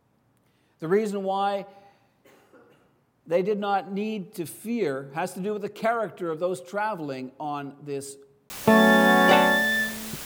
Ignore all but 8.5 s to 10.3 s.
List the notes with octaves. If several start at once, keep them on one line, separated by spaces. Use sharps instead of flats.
F#3 A3 B3 C#4 A6
D5 F#5 A5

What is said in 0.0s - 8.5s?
The reason why they did not need to fear has to do with the character of those traveling on this